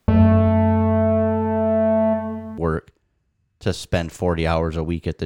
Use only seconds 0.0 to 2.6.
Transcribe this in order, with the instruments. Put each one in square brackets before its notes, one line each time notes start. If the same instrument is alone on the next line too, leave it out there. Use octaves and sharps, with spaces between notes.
[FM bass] F#2 [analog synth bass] A3